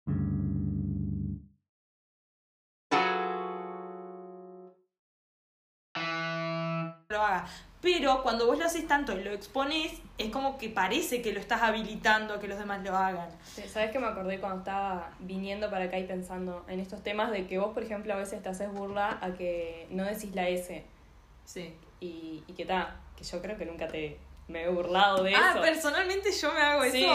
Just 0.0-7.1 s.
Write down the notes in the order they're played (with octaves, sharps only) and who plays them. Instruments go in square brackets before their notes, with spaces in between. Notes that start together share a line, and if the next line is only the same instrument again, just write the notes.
[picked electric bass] D2 G2 C#3
[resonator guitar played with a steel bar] F#3 F4 F#4 G#4 A4 B4
[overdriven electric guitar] E3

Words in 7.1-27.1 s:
lo haga. Pero cuando vos lo haces tanto y lo expones, es como que parece que lo estás habilitando a que los demás lo hagan. ¿Sabes que me acordé cuando estaba viniendo para acá y pensando en estos temas de que vos, por ejemplo, a veces te haces burla a que no decís la S Sí. y, y que ta, que yo creo que nunca te me he burlado de Ah, eso. personalmente yo me hago Sí, eso.